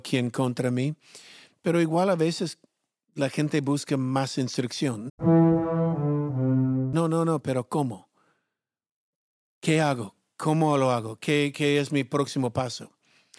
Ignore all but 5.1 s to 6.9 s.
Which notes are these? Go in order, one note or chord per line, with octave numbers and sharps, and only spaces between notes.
E3
E3
D3
C3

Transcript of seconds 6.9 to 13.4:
No, no, no, pero ¿cómo? ¿Qué hago? ¿Cómo lo hago? ¿Qué, qué es mi próximo paso?